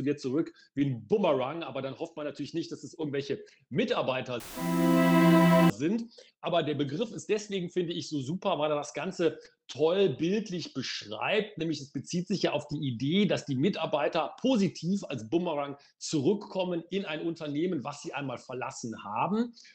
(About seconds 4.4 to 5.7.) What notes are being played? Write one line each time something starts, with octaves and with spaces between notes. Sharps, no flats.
F3 C4 E4